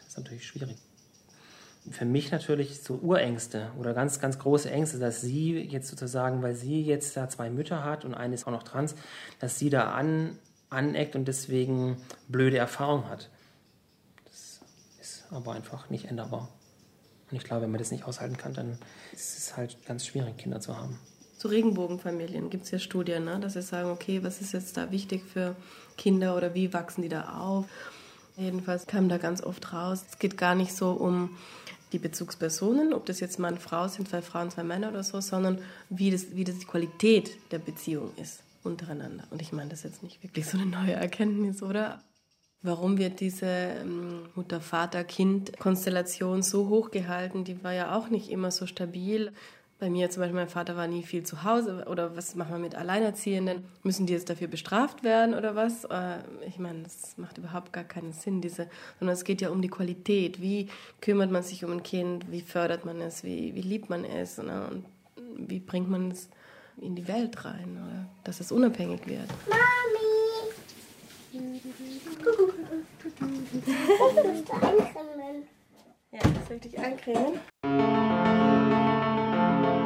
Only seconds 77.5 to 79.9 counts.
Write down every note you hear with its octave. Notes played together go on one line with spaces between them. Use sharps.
C#3
A3
A3
F3
A3
C#3
C#3
A3
A3
A3
A3
F3
C#3
A3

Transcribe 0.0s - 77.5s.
Das ist natürlich schwierig. Für mich natürlich so Urängste oder ganz, ganz große Ängste, dass sie jetzt sozusagen, weil sie jetzt da zwei Mütter hat und eine ist auch noch trans, dass sie da an, aneckt und deswegen blöde Erfahrungen hat. Das ist aber einfach nicht änderbar. Und ich glaube, wenn man das nicht aushalten kann, dann ist es halt ganz schwierig, Kinder zu haben. Zu Regenbogenfamilien gibt es ja Studien, ne? dass sie sagen, okay, was ist jetzt da wichtig für Kinder oder wie wachsen die da auf? Jedenfalls kam da ganz oft raus, es geht gar nicht so um die Bezugspersonen, ob das jetzt Mann, Frau sind, zwei Frauen, zwei Männer oder so, sondern wie das, wie das die Qualität der Beziehung ist untereinander. Und ich meine, das ist jetzt nicht wirklich so eine neue Erkenntnis, oder? Warum wird diese ähm, Mutter-Vater-Kind-Konstellation so hoch gehalten? Die war ja auch nicht immer so stabil. Bei mir zum Beispiel, mein Vater war nie viel zu Hause. Oder was machen wir mit Alleinerziehenden? Müssen die jetzt dafür bestraft werden oder was? Äh, ich meine, das macht überhaupt gar keinen Sinn, diese, sondern es geht ja um die Qualität. Wie kümmert man sich um ein Kind? Wie fördert man es? Wie, wie liebt man es? Ne? Und wie bringt man es in die Welt rein? Oder dass es unabhängig wird? Mami! Willst du eincremen? Ja, soll ich dich eincremen?